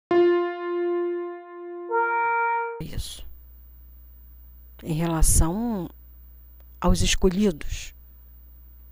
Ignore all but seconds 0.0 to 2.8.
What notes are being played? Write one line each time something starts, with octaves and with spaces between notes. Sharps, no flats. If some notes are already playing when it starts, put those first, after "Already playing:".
F4
A#4